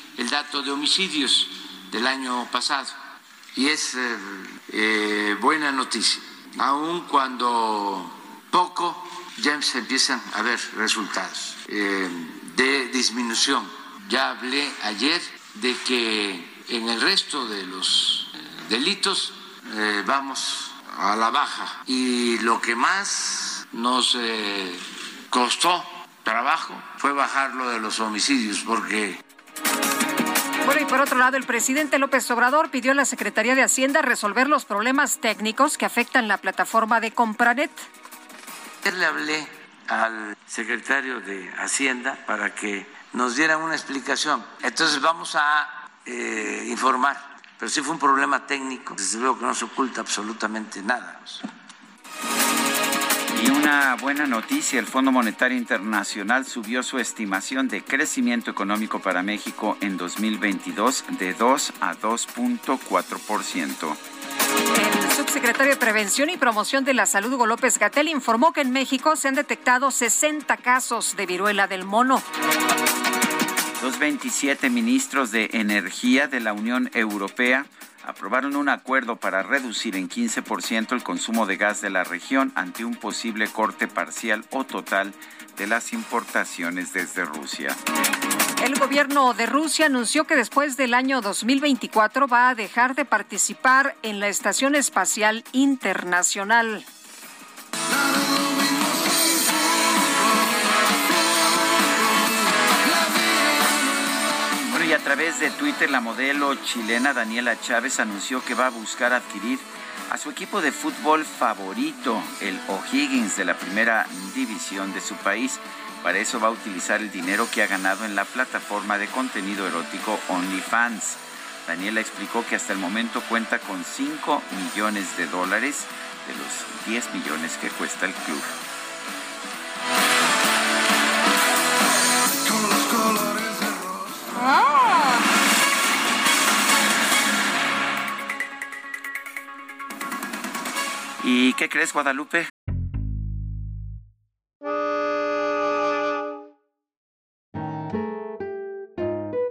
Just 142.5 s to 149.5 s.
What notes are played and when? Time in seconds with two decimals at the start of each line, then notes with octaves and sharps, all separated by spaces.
142.68 F1
142.94 G#1
144.64 D4 G#4
147.54 A2 D#3 C#4
147.93 A3 G#4 A#4
148.40 G4
148.98 G#2 D#4 F4
149.33 B4